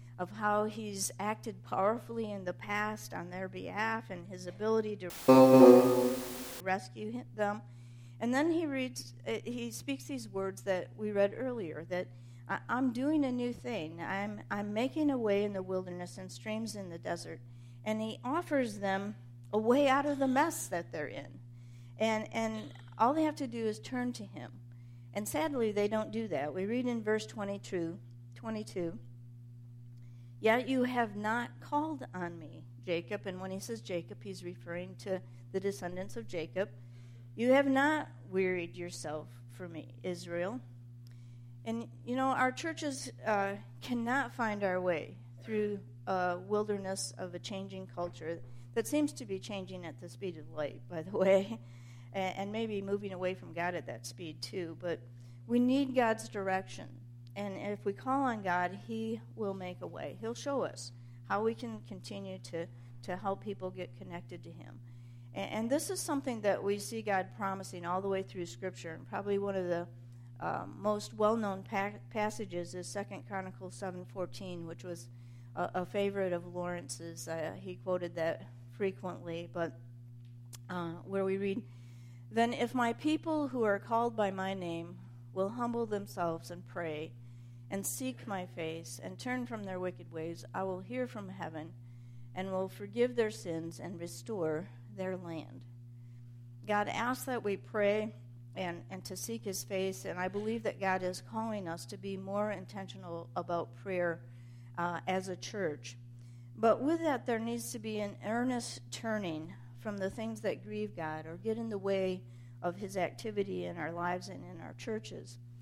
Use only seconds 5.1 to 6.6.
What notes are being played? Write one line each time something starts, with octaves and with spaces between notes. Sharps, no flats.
C3
C3
B2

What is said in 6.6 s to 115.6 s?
rescue them. And then he reads, uh, he speaks these words that we read earlier that I'm doing a new thing. I'm, I'm making a way in the wilderness and streams in the desert. And he offers them a way out of the mess that they're in. And, and all they have to do is turn to him. And sadly, they don't do that. We read in verse 22, 22 Yet you have not called on me, Jacob. And when he says Jacob, he's referring to the descendants of Jacob. You have not wearied yourself for me, Israel. And, you know, our churches uh, cannot find our way through a wilderness of a changing culture that seems to be changing at the speed of light, by the way and, maybe moving away from God at that speed too. But we need God's direction. And if we call on God, He will make a way. He'll show us how we can continue to, to help people get connected to Him. And, and this is something that we see God promising all the way through Scripture. And probably one of the um, most well-known pa- passages is Second Chronicles 7:14, which was a, a, favorite of Lawrence's. Uh, he quoted that frequently, but uh, where we read, then, if my people who are called by my name will humble themselves and pray and seek my face and turn from their wicked ways, I will hear from heaven and will forgive their sins and restore their land. God asks that we pray and, and to seek his face, and I believe that God is calling us to be more intentional about prayer uh, as a church. But with that, there needs to be an earnest turning from the things that grieve God or get in the way of His activity in our lives and in our churches.